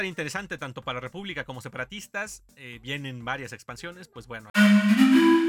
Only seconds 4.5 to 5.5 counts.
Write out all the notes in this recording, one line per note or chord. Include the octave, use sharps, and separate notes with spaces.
G#3
A3
C4
E4